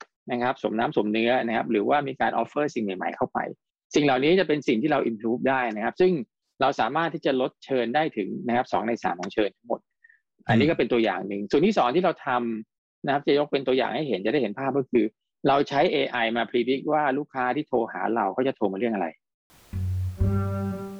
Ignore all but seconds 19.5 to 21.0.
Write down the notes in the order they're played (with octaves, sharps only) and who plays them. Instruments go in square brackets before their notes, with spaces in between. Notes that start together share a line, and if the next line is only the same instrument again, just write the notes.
[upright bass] F#2
[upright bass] G2 [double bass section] G3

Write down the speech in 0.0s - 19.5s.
นะครับ สมน้ำสมเนื้อนะครับ หรือว่ามีการ offer สิ่งใหม่ ๆ เข้าไป สิ่งเหล่านี้จะเป็นสิ่งที่เรา improve ได้นะครับ ซึ่ง เราสามารถที่จะลดเชิญได้ถึงนะครับสองในสามของเชิญทั้งหมดอันนี้ก็เป็นตัวอย่างหนึ่ง ส่วนที่สองที่เราทำนะครับจะยกเป็นตัวอย่างให้เห็นจะได้เห็นภาพก็คือ เราใช้ AI มา predict ว่าลูกค้าที่โทรหาเราเขาจะโทรมาเรื่องอะไร